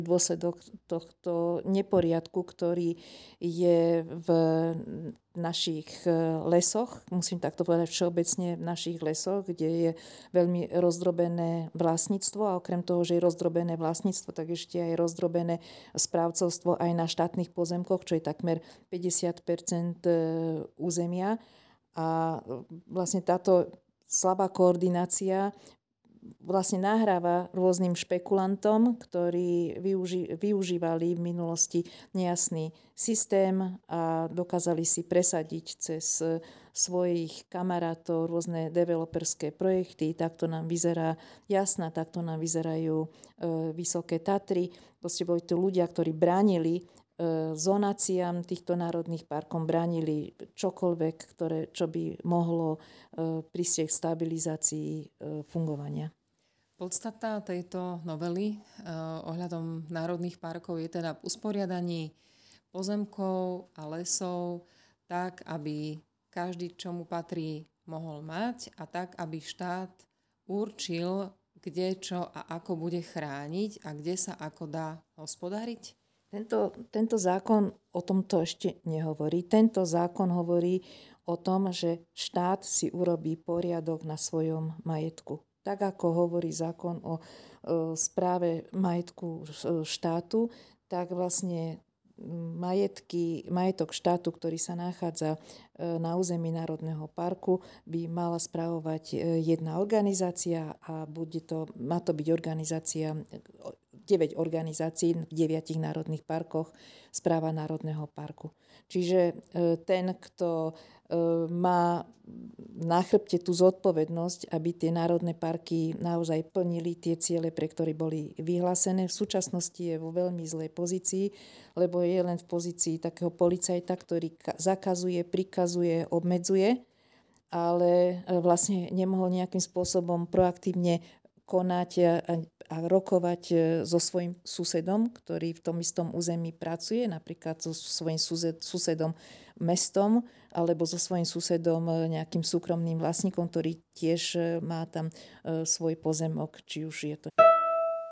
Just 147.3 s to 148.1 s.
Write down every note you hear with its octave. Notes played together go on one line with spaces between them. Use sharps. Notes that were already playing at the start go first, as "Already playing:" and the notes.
E5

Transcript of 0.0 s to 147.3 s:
dôsledok tohto neporiadku, ktorý je v našich e, lesoch, musím takto povedať všeobecne v našich lesoch, kde je veľmi rozdrobené vlastníctvo a okrem toho, že je rozdrobené vlastníctvo, tak ešte aj rozdrobené správcovstvo aj na štátnych pozemkoch, čo je takmer 50 e, územia. A vlastne táto slabá koordinácia vlastne nahráva rôznym špekulantom, ktorí využi- využívali v minulosti nejasný systém a dokázali si presadiť cez svojich kamarátov rôzne developerské projekty. Takto nám vyzerá Jasná, takto nám vyzerajú e, Vysoké Tatry. Proste boli to ľudia, ktorí bránili zonáciám týchto národných parkom bránili čokoľvek, ktoré, čo by mohlo e, pristieť k stabilizácii e, fungovania. Podstata tejto novely eh, ohľadom národných parkov je teda v usporiadaní pozemkov a lesov tak, aby každý, čo mu patrí, mohol mať a tak, aby štát určil, kde čo a ako bude chrániť a kde sa ako dá hospodáriť? Tento, tento zákon o tomto ešte nehovorí. Tento zákon hovorí o tom, že štát si urobí poriadok na svojom majetku tak ako hovorí zákon o správe majetku štátu, tak vlastne majetky, majetok štátu, ktorý sa nachádza e, na území Národného parku, by mala správovať e, jedna organizácia a bude to, má to byť organizácia 9 organizácií v 9 národných parkoch správa Národného parku. Čiže e, ten, kto e, má na chrbte tú zodpovednosť, aby tie národné parky naozaj plnili tie ciele, pre ktoré boli vyhlásené. V súčasnosti je vo veľmi zlej pozícii, lebo je len v pozícii takého policajta, ktorý zakazuje, prikazuje, obmedzuje ale e, vlastne nemohol nejakým spôsobom proaktívne konať a rokovať e, so svojím susedom, ktorý v tom istom území pracuje, napríklad so svojím susedom mestom alebo so svojím susedom e, nejakým súkromným vlastníkom, ktorý tiež e, má tam svoj pozemok, či už je to